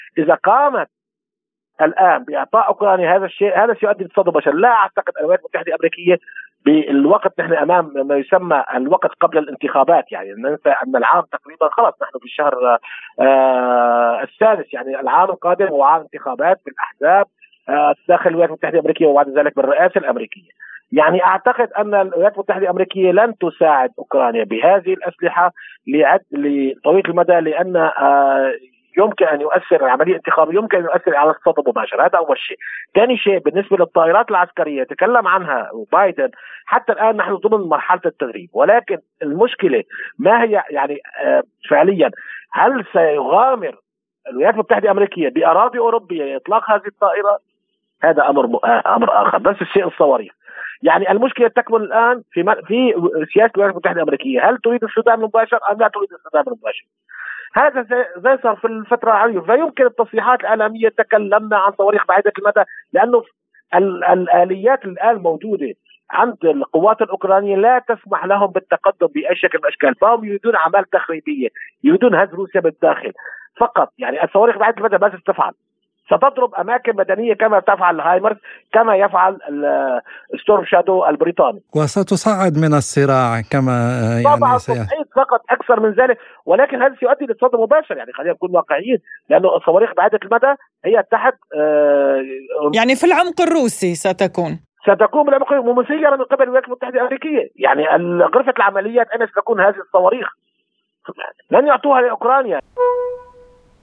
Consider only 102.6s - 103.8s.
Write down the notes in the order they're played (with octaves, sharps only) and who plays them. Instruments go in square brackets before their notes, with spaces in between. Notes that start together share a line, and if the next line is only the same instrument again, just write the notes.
[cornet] B4